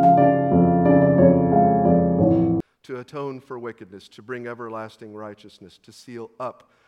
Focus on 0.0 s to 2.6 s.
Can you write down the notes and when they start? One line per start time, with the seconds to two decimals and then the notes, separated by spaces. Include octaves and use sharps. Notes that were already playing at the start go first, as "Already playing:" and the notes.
Already playing: C#3 F3 F5
0.17 C#3 D5
0.52 F2
0.85 C#3 D5
1.01 D5
1.18 F2 C#5
1.51 G#3 F5
1.85 F2 D5
2.18 A1 C#5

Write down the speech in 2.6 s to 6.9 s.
to atone for wickedness, to bring everlasting righteousness, to seal up